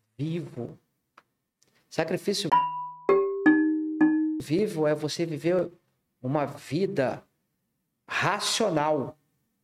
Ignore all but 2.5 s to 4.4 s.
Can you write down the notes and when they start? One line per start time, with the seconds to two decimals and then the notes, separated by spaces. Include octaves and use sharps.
2.52 B5
3.09 G4
3.46 D#4
4.01 D#4